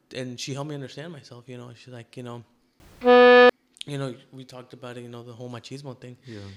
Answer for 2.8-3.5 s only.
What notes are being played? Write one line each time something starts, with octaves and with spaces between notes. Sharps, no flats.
B3